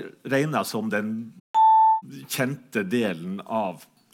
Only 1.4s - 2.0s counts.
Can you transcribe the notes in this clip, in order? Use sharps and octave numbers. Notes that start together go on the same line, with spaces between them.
A5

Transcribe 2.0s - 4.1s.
kjente delen av